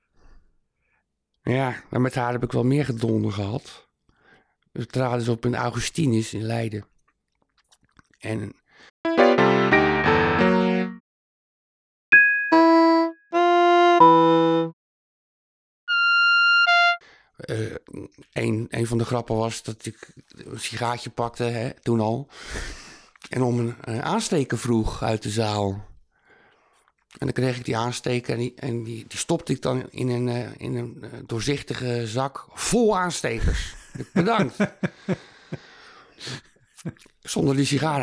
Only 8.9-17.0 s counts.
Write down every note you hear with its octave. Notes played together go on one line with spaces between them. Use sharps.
E4
B3 F4 G4 C#5 D5 F5
C3 G3 F4 A4
D2 D#4 G4 A#6 D7
G1 E2 A4
F#3 A#3
G#6 D#7
E4
F4
E3 B5
F6
F5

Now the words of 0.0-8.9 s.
Ja, maar met haar heb ik wel meer gedonder gehad. We traden ze op een Augustinus in Leiden. En